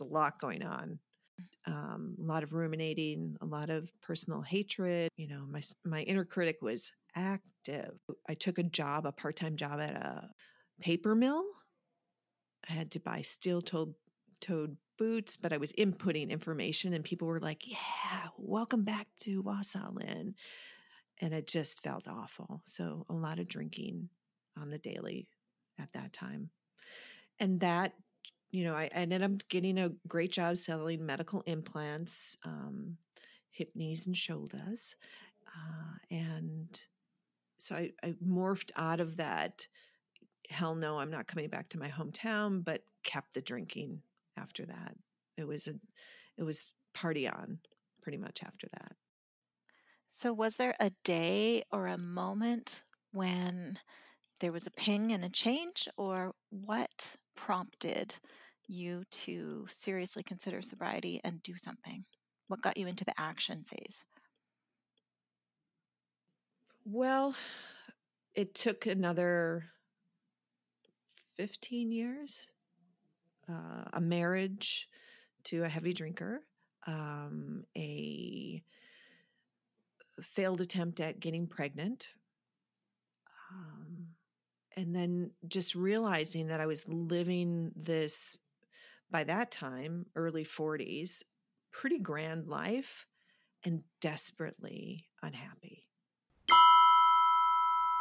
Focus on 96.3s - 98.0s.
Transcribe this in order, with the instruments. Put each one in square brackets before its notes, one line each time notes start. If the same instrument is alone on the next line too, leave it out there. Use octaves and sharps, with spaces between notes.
[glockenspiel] B5 E6 C7 G7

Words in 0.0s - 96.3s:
lot going on. Um, a lot of ruminating, a lot of personal hatred. You know, my my inner critic was active. I took a job, a part time job at a paper mill. I had to buy steel toed boots, but I was inputting information, and people were like, "Yeah, welcome back to Wausau, Lynn." and it just felt awful. So a lot of drinking on the daily at that time. And that, you know, I, ended up getting a great job selling medical implants, um, hip, knees, and shoulders. Uh, and so I, I morphed out of that. Hell no, I'm not coming back to my hometown, but kept the drinking after that. It was a, it was party on pretty much after that. So, was there a day or a moment when there was a ping and a change, or what prompted you to seriously consider sobriety and do something? What got you into the action phase? Well, it took another 15 years, uh, a marriage to a heavy drinker, um, a failed attempt at getting pregnant. Um, and then just realizing that I was living this, by that time, early 40s, pretty grand life and desperately unhappy.